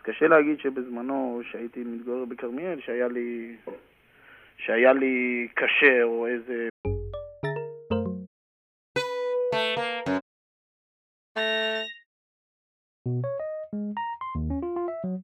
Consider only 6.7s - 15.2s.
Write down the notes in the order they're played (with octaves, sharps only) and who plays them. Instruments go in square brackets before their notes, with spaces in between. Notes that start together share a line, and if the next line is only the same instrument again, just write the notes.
[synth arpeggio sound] G1 F#2 G#4
D5
D3 G#4 E5 A#5 A6 A#6
A#4
F#2 A3 A#4 C5 F5
F#3
[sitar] B4
A3
A#3
F#2
[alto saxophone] A3 [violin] A#6 F7
[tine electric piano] B2
C#5
D#5
G#3
A#5
C6
D#2
C#4
F4
F4
E5
F#3